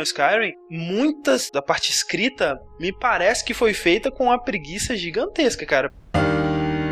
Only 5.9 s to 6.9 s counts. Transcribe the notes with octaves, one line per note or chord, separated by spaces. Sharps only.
D#2 D#3 G3 D4 F5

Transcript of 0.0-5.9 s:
Skyrim, muitas da parte escrita me parece que foi feita com uma preguiça gigantesca, cara,